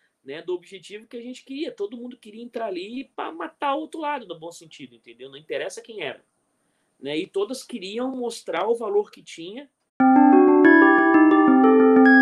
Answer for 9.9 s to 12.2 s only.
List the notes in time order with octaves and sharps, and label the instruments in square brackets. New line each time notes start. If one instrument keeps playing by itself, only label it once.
[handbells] C4
D4
F#4
D4
E4 G#6
G4
E4
D#4
G4
C4
A4
C4
C4
G#6